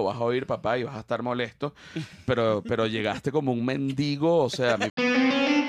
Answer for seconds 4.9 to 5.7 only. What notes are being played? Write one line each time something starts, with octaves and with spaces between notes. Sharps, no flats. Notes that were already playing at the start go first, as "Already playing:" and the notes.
B3
C4
C#4
D4